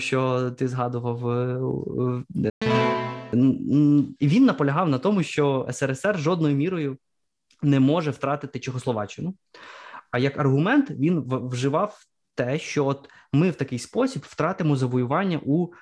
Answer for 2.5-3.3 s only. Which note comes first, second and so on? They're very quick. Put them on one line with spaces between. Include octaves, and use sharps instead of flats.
A3 B2 E4 C4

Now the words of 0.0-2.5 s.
що ти згадував, е,